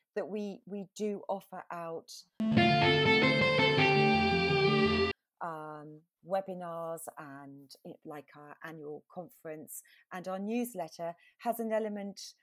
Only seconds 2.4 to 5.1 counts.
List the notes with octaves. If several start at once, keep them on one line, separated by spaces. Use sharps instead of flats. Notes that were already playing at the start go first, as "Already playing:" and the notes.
Already playing: A3
D3
F4
D3
A4
C4
A3 A4
D3 C5
D3 C5
C4 A4
D3 G4
A3
F2
F3
D3
A3
F2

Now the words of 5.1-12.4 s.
um, webinars and like our annual conference and our newsletter has an element